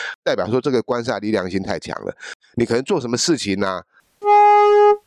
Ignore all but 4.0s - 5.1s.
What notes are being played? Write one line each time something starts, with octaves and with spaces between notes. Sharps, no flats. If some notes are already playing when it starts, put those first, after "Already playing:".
G#4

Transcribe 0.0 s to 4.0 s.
代表说这个官煞力量性太强了，你可能做什么事情呢，